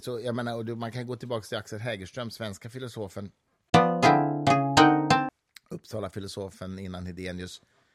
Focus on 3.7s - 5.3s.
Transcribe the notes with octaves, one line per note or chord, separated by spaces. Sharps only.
F3 B3 D5
D3 C4 E4 F4 G#4
C#3 G#4
D3 C4 D#4 A#4 F#5 G5
C4 A5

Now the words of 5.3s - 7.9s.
Uppsala-filosofen innan Hedenius,